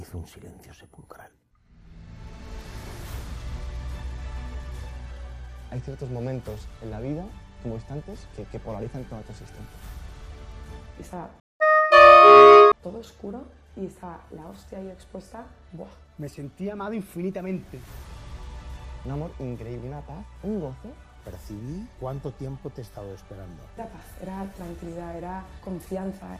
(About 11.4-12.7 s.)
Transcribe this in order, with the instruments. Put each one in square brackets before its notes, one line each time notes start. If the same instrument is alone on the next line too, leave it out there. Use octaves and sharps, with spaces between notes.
[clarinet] D#5
[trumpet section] F4 C#6 [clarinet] D5 [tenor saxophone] D#5
[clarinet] G#4